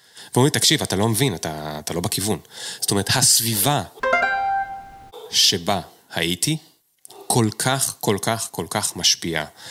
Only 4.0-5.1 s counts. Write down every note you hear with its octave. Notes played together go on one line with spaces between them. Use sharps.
C5
F5
G5